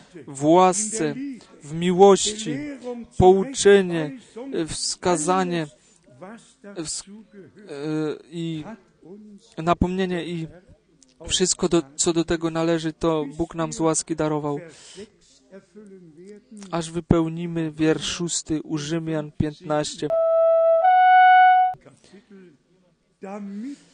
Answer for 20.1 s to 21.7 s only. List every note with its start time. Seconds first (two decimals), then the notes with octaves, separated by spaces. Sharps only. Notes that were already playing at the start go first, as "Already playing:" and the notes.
Already playing: E5
20.82 F#5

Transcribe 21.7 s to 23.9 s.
Kapitel, damit